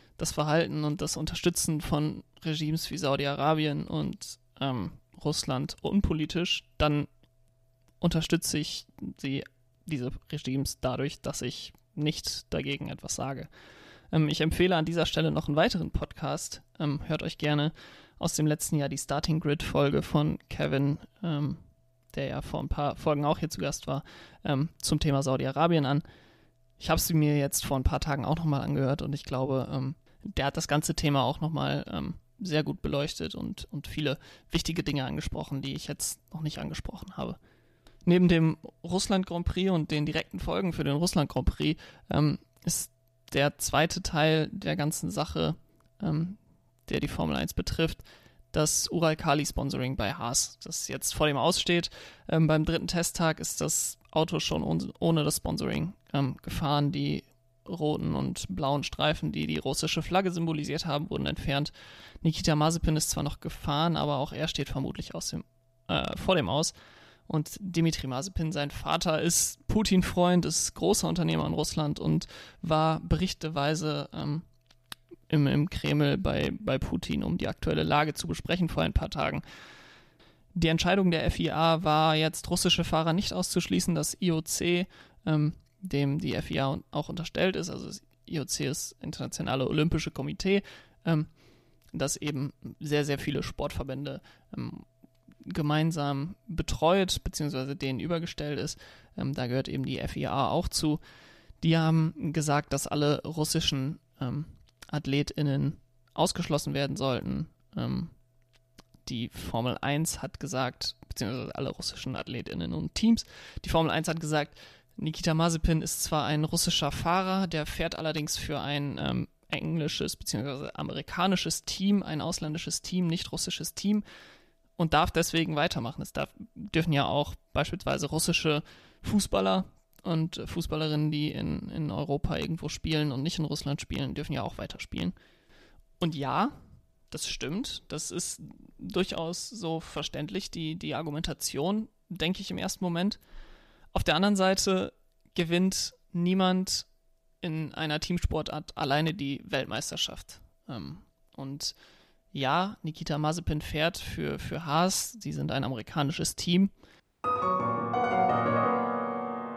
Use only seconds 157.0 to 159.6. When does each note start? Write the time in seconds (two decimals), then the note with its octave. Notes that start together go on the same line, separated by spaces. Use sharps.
157.24 B3 D#6
157.36 D#6
157.42 F#3 C#6
157.59 A#2 C#6
157.77 A#2
157.93 B3 F#5
158.04 F#5
158.11 F#3 F5
158.29 A#2 D#5
158.45 A#2 C#5
158.56 D#5
158.63 B3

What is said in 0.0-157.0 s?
das Verhalten und das Unterstützen von Regimes wie Saudi-Arabien und ähm, Russland unpolitisch, dann unterstütze ich sie, diese Regimes dadurch, dass ich nicht dagegen etwas sage. Ähm, ich empfehle an dieser Stelle noch einen weiteren Podcast. Ähm, hört euch gerne aus dem letzten Jahr die Starting Grid Folge von Kevin, ähm, der ja vor ein paar Folgen auch hier zu Gast war, ähm, zum Thema Saudi-Arabien an. Ich habe sie mir jetzt vor ein paar Tagen auch nochmal angehört und ich glaube, ähm, der hat das ganze Thema auch nochmal ähm, sehr gut beleuchtet und, und viele wichtige Dinge angesprochen, die ich jetzt noch nicht angesprochen habe. Neben dem Russland Grand Prix und den direkten Folgen für den Russland Grand Prix ähm, ist der zweite Teil der ganzen Sache, ähm, der die Formel 1 betrifft, das Ural-Kali-Sponsoring bei Haas, das jetzt vor dem aussteht. Ähm, beim dritten Testtag ist das Auto schon ohne, das Sponsoring ähm, gefahren. Die roten und blauen Streifen, die die russische Flagge symbolisiert haben, wurden entfernt. Nikita Mazepin ist zwar noch gefahren, aber auch er steht vermutlich aus dem, äh, vor dem Aus. Und Dimitri Mazepin, sein Vater, ist Putin-Freund, ist großer Unternehmer in Russland und war berichteweise ähm, im, im Kreml bei, bei Putin, um die aktuelle Lage zu besprechen vor ein paar Tagen. Die Entscheidung der FIA war jetzt russische Fahrer nicht auszuschließen. Das IOC ähm, dem die FIA auch unterstellt ist, also das IOC ist Internationale Olympische Komitee, ähm, das eben sehr, sehr viele Sportverbände ähm, gemeinsam betreut, beziehungsweise denen übergestellt ist. Ähm, da gehört eben die FIA auch zu. Die haben gesagt, dass alle russischen ähm, AthletInnen ausgeschlossen werden sollten. Ähm, die Formel 1 hat gesagt, beziehungsweise alle russischen AthletInnen und Teams, die Formel 1 hat gesagt, Nikita Mazepin ist zwar ein russischer Fahrer, der fährt allerdings für ein ähm, englisches bzw. amerikanisches Team, ein ausländisches Team, nicht russisches Team und darf deswegen weitermachen. Es darf, dürfen ja auch beispielsweise russische Fußballer und Fußballerinnen, die in, in Europa irgendwo spielen und nicht in Russland spielen, dürfen ja auch weiterspielen. Und ja, das stimmt. Das ist durchaus so verständlich, die, die Argumentation, denke ich im ersten Moment. Auf der anderen Seite gewinnt niemand in einer Teamsportart alleine die Weltmeisterschaft. Ähm, und ja, Nikita Mazepin fährt für, für Haas, die sind ein amerikanisches Team,